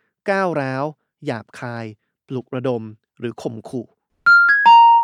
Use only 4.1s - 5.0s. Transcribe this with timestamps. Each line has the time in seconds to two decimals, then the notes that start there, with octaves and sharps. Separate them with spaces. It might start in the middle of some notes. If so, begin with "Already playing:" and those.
4.26 F6
4.49 G#6
4.66 A#5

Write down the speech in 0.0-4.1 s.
ก้าวร้าวหยาบคายปลุกระดมหรือข่มขู่